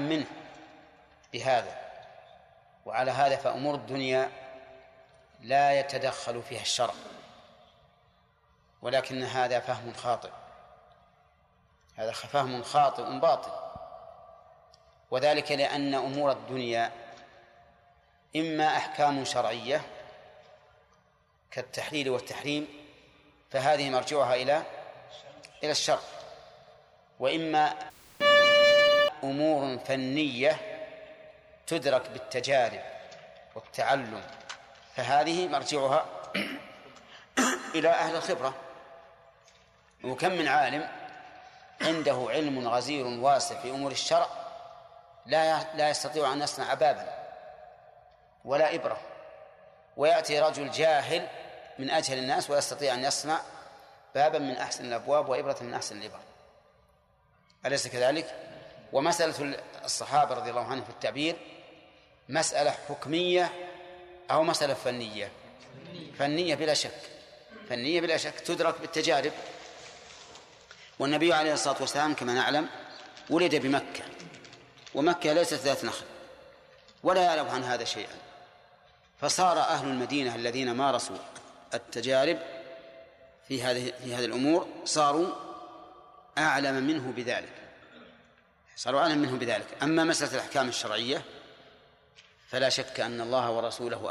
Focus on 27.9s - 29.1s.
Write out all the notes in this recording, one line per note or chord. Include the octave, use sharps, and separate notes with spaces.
D5